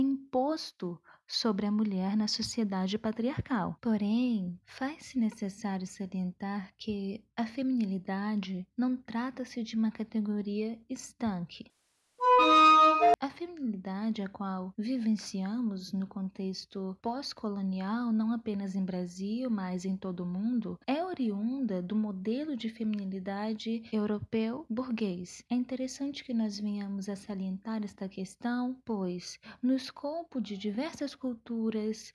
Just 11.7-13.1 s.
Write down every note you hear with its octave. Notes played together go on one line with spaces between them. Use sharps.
B4 B5
D#4 D#6
A4 F5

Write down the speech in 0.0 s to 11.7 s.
imposto sobre a mulher na sociedade patriarcal. Porém, faz-se necessário salientar que a feminilidade não trata-se de uma categoria estanque.